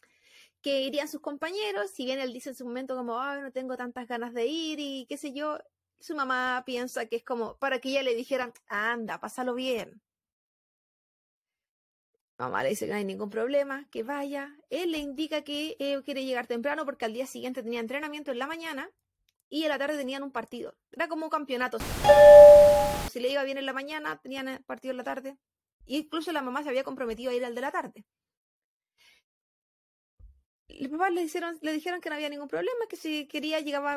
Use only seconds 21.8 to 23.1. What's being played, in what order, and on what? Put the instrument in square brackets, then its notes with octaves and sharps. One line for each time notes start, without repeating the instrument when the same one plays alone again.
[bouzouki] D5 F5 G#5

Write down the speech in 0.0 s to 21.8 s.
Que irían sus compañeros, si bien él dice en su momento como, ay, no tengo tantas ganas de ir y qué sé yo, su mamá piensa que es como para que ella le dijeran, anda, pásalo bien. Mamá le dice que no hay ningún problema, que vaya. Él le indica que eh, quiere llegar temprano porque al día siguiente tenía entrenamiento en la mañana y en la tarde tenían un partido. Era como un campeonato.